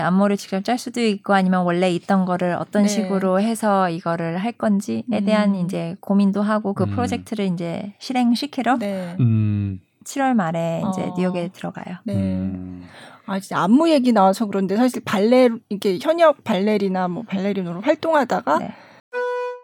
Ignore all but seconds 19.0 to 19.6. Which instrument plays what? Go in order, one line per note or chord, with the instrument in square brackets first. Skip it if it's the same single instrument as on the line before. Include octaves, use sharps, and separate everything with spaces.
[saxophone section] B4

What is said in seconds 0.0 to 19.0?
안무를 직접 짤 수도 있고 아니면 원래 있던 거를 어떤 네. 식으로 해서 이거를 할 건지에 대한 음. 이제 고민도 하고 그 음. 프로젝트를 이제 실행시키러 네. 음. 7월 말에 이제 어. 뉴욕에 들어가요. 네. 음. 아, 진짜 안무 얘기 나와서 그런데 사실 발레, 이게 현역 발레리나 뭐 발레리노로 활동하다가 네.